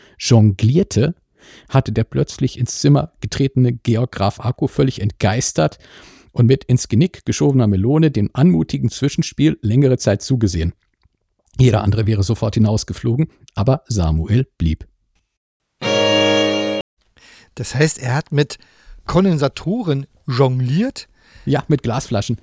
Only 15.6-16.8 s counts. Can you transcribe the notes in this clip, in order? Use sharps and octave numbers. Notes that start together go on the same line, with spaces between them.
G#2 A#4 C#5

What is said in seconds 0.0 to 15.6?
jonglierte, hatte der plötzlich ins Zimmer getretene Georg Graf Akku völlig entgeistert und mit ins Genick geschobener Melone dem anmutigen Zwischenspiel längere Zeit zugesehen. Jeder andere wäre sofort hinausgeflogen, aber Samuel blieb.